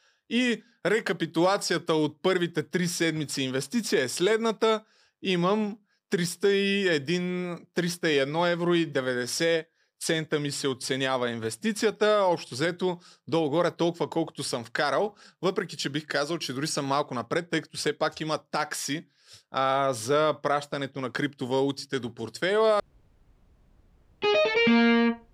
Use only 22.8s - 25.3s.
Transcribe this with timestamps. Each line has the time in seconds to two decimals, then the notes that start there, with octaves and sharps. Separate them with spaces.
24.24 G#4
24.35 D#5
24.46 A4
24.56 A#4
24.67 A#3